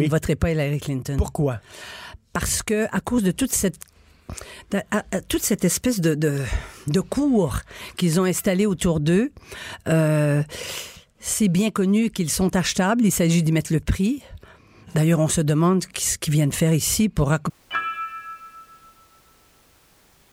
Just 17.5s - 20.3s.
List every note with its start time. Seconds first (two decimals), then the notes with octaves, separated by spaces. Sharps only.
17.71 E6 G#6 A6 D7 F#7